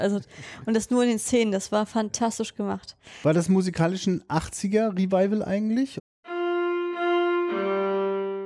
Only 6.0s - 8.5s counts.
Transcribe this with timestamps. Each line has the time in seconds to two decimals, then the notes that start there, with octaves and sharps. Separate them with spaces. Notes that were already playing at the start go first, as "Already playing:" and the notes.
6.25 F4
6.93 F4
7.47 G3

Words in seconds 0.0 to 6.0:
Also und das nur in den Szenen, das war fantastisch gemacht. War das musikalisch ein 80er Revival eigentlich?